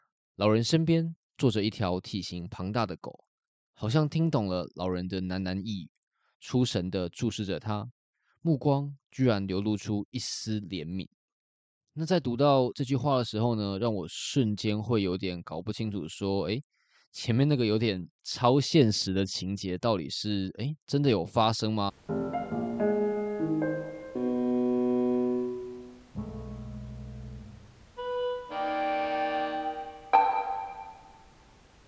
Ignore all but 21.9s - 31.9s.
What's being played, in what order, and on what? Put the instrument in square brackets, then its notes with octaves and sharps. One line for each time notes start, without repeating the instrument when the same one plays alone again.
[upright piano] F1
F5
A#1
G#3
D#3
C5
[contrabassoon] B2
[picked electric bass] B1 G2 G#3 A3
[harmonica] B4
[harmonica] D#3 A#3 D5 [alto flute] G5
[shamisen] G5 A5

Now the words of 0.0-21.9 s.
老人身边坐着一条体型庞大的狗，好像听懂了老人的喃喃呓语。出神的注视着他，目光居然流露出一丝怜悯。那在读到这句话的时候呢，让我瞬间会有点搞不清楚，说，诶，前面那个有点超现实的情节，到底是诶真的有发生吗？